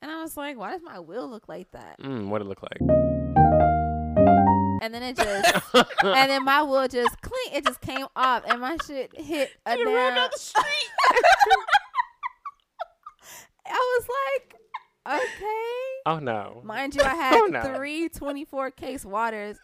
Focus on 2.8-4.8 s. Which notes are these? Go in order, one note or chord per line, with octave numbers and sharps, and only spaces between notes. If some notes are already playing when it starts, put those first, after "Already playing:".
Already playing: D#2 C#3 F3 C4
D#5
D#2 D#3 A#3 G5
F5
D#5
F5
G2 G3 C#4 D#5
F5
G5
A#5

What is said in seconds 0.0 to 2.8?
And I was like, why does my wheel look like that? Mm, what it look like?